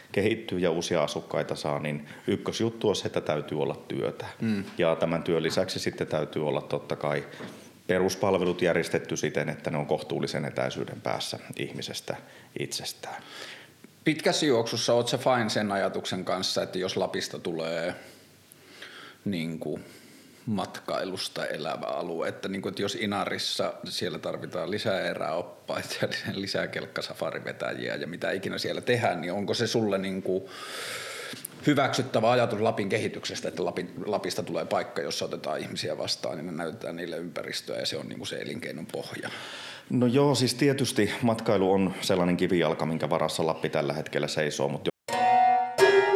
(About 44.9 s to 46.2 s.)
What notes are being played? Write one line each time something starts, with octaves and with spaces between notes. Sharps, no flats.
A#3 B3
G4 G#4 A#4 E5